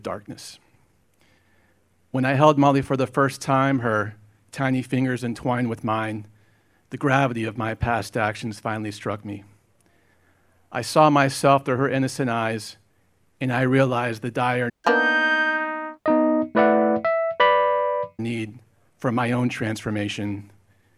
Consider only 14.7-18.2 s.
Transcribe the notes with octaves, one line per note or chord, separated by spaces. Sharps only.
A#3 B3 D4 D#4 G6
B3 D#4 D#5
A3 E4 B4 D5 E5 F#5
E5
B4 D5 B5 D6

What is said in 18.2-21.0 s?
need for my own transformation,